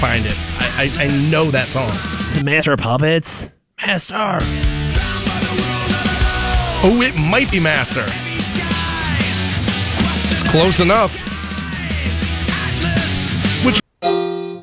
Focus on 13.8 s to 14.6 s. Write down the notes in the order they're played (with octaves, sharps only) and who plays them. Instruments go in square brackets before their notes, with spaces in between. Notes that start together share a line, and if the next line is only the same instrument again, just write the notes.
[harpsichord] F3 F4 G4 A#5